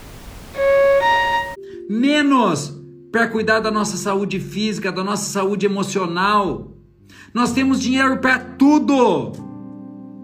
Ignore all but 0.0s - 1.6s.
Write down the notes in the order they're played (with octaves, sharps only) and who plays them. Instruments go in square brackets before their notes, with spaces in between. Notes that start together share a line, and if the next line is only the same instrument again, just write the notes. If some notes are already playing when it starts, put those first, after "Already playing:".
[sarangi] C#5
A#5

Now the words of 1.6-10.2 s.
menos para cuidar da nossa saúde física, da nossa saúde emocional. Nós temos dinheiro para tudo